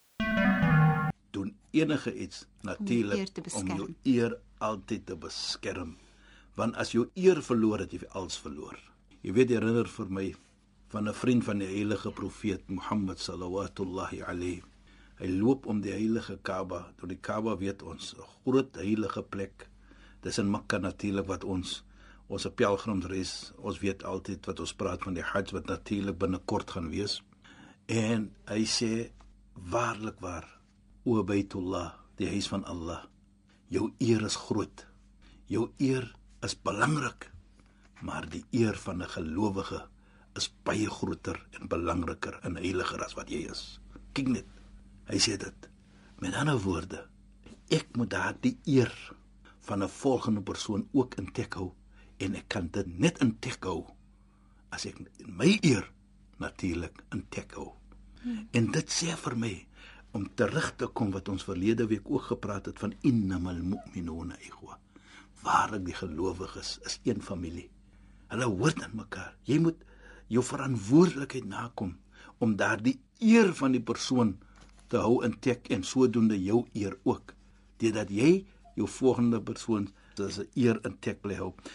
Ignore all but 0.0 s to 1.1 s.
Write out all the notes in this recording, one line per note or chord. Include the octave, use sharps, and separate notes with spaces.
A3
G3
B3
E3
D#3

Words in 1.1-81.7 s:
doen enige iets natuurlik om jou eer altyd te beskerm. Want as jou eer verloor het, jy alles verloor. Jy weet herinner vir my van 'n vriend van die heilige profeet Mohammed sallallahu alayhi. Hy loop om die heilige Kaaba. Deur die Kaaba weet ons 'n groot heilige plek. Dis in Mekka natuurlik wat ons ons pelgrimsreis, ons weet altyd wat ons praat van die Hajj wat natuurlik binnekort gaan wees. En hy sê waarlik waar o Baitullah, die huis van Allah. Jou eer is groot. Jou eer is belangrik. Maar die eer van 'n gelowige is baie groter en belangriker en heiliger as wat jy is. Kyk net. Hy sê dit. Met ander woorde, ek moet daardie eer van 'n volgende persoon ook in tek hou en ek kan dit net in tek hou as ek my eer natuurlik in tek hou. En dit sê vir my om terug te kom wat ons verlede week ook gepraat het van innamal mu'minuna ikhwa. Waarlik die gelowiges is een familie. Hulle hoort aan mekaar. Jy moet jou verantwoordelikheid nakom om daardie eer van die persoon te hou in tek en sodoende jou eer ook deurdat jy jou volgende persoon se eer in tek bly hou.